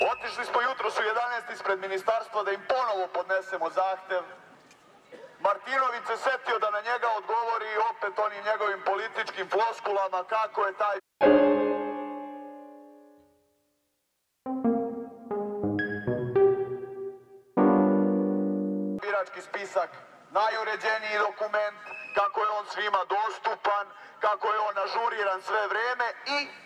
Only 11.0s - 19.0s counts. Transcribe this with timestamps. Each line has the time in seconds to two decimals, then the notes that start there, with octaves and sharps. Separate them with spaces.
11.21 D4 G#4 C5 C#5 G#5
14.46 C4
14.64 A#3
15.31 G#3
15.63 G#2
15.79 G#6
16.07 B2
16.36 G4
17.57 G3 B3 D4 F4 A#4 C#5